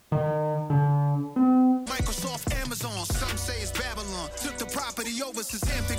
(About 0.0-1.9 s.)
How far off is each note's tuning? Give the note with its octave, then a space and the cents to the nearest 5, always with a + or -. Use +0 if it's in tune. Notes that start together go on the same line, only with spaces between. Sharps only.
D#3 -35
D3 -35
C4 -40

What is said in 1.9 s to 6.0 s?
Microsoft, Amazon. Some say it's Babylon. Took the property over since Hampton